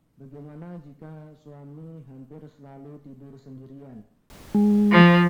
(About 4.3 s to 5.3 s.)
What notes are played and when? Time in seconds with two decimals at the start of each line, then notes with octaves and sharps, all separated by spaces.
4.55 G#3
4.91 F3